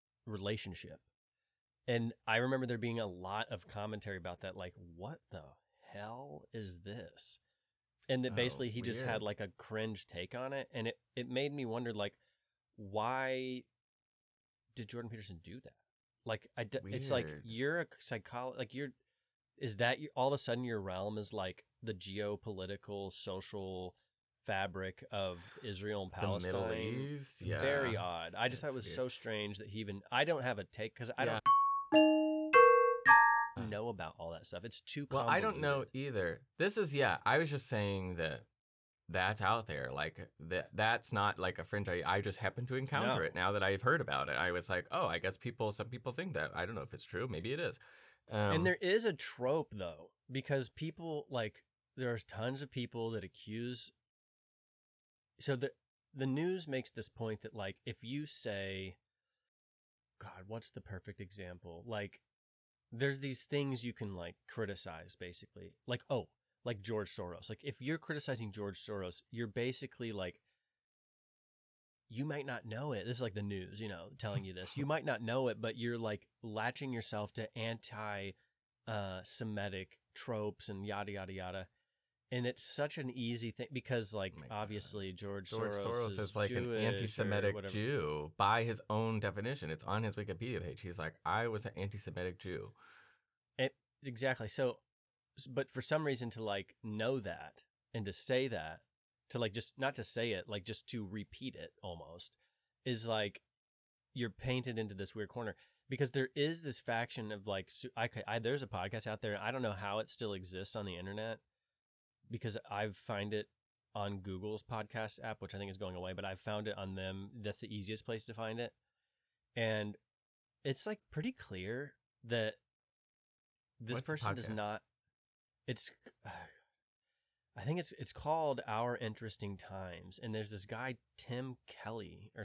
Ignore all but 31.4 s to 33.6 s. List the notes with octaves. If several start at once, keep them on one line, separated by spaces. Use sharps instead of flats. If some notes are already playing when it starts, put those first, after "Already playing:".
C#6
D#4 D#5 F7
A#4 B4 C#6 G6 C7 E7
A5 A#5 D6 G#6 A#6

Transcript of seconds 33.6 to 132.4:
don't know about all that stuff. It's too. Well, I don't know either. This is yeah. I was just saying that that's out there. Like that. That's not like a fringe. I, I just happened to encounter No. it now that I've heard about it. I was like, oh, I guess people. Some people think that. I don't know if it's true. Maybe it is. Um, and there is a trope though, because people like there are tons of people that accuse. So the the news makes this point that like if you say, God, what's the perfect example? Like, there's these things you can like criticize basically, like oh, like George Soros. Like if you're criticizing George Soros, you're basically like. You might not know it. This is like the news, you know, telling you this. You might not know it, but you're like latching yourself to anti uh Semitic tropes and yada yada yada. And it's such an easy thing because like Oh obviously George, George Soros, Soros, is, is, like an Jewish or anti-Semitic. Jew by his own definition. It's on his Wikipedia page. He's like, I was an anti-Semitic Jew. Exactly. So but for some reason to like know that and to say that to like just not to say it, like just to repeat it almost is like you're painted into this weird corner because there is this faction of like I, ca- I there's a podcast out there I don't know how it still exists on the internet because I find it on Google's podcast app which I think is going away but I found it on them. That's the easiest place to find it. And it's like pretty clear that this What's person does not it's uh, I think it's it's called Our Interesting Times, and there's this guy Tim Kelly or